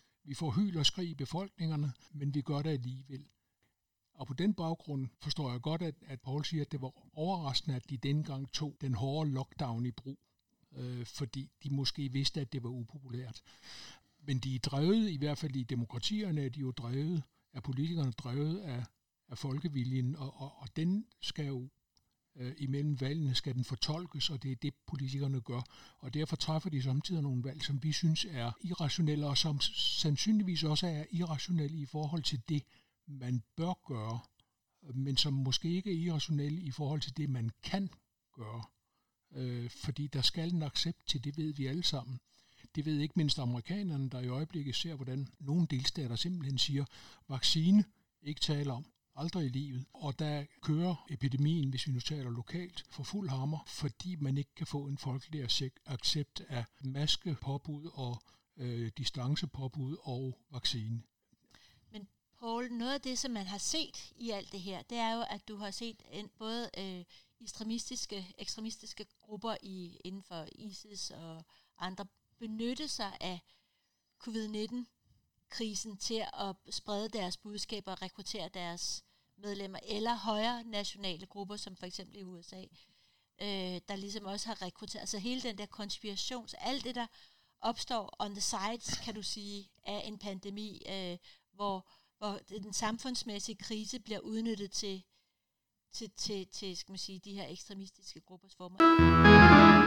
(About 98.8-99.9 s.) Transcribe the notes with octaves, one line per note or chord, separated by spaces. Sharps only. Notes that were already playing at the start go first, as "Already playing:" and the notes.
Already playing: E4
E2
G#3 G#4
F4
G#3 D4
E4